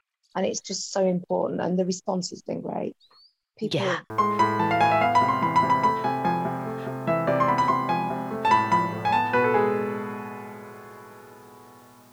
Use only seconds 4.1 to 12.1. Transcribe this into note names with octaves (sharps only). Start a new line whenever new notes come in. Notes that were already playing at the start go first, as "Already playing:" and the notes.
Already playing: A2
G#3 C6
A2 B5
E3 A5
F5
A2 G#5
E5
B3 F5
B5
C3
C6
E3 B5
B5
C3
B5
A3 B5
C3 G#5
F3 G#5
C3
A3
C3
E3 E5
C3 D5
C6
B3 B5
B5
C3 C6
F3 G#5
C3
A3
A5
A2 B5
F3 B5
A2
G#5
B3 A5
B2 B4
A4
G#3 G#4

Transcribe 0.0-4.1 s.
And it's just so important. And the response has been great. People, Yeah.